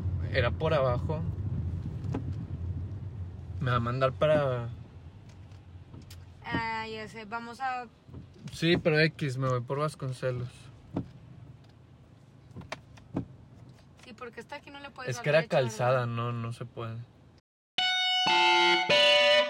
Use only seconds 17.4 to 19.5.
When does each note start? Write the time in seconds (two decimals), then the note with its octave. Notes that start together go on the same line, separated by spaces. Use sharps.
17.79 F#5
18.27 F4 A5
18.91 B3 D5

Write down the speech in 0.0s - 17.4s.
era por abajo, me va a mandar para. Ah, ya vamos a. Sí, pero X, me voy por Vasconcelos. Sí, porque esta aquí no le puedes Es que era calzada, no, no se puede.